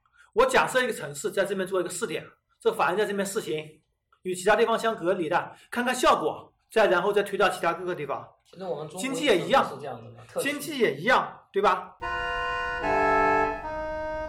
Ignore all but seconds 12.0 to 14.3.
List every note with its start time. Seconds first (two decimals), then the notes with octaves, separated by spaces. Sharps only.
12.02 F4 B4 A#5
12.82 G2 D3 A4 E5 G#5
13.63 D#4